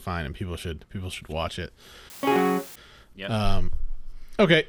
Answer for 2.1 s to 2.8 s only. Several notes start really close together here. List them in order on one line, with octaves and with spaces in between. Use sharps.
C#4 G#4 F#4 F#3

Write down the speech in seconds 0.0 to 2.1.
find and people should people should watch it.